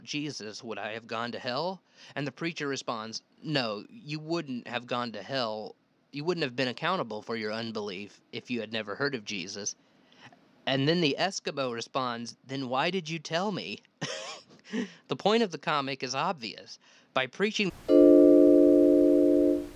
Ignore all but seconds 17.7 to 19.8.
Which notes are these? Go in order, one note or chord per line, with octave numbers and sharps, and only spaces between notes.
D4 F4 A4 C5 D#5